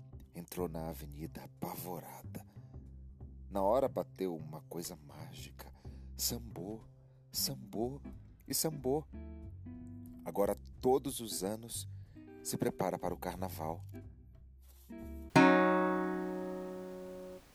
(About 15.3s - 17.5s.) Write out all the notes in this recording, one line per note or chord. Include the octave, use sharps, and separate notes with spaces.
F#3 C#4 D#4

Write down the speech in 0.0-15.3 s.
entrou na avenida apavorada. Na hora bateu uma coisa mágica. Sambou, sambou e sambou. Agora, todos os anos, se prepara para o carnaval.